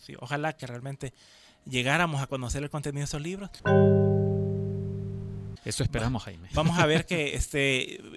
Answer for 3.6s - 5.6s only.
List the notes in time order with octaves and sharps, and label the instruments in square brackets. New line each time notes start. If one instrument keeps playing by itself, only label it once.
[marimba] G#2 D#3 G3 G4 C#5 G5